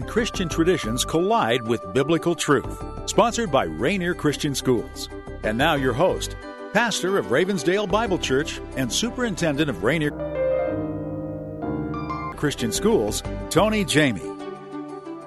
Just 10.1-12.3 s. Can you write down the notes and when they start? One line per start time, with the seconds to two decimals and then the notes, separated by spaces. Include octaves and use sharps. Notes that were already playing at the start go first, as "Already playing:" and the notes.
Already playing: C2 C3 D#3
10.20 D5
10.35 C5
10.51 D#5
10.59 F5
10.67 G#1 G2 D#3 D#5
11.62 D2 C3 D#3 F5
11.94 D6
12.10 C6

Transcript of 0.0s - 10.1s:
Christian traditions collide with biblical truth. Sponsored by Rainier Christian Schools. And now, your host, pastor of Ravensdale Bible Church and superintendent of Rainier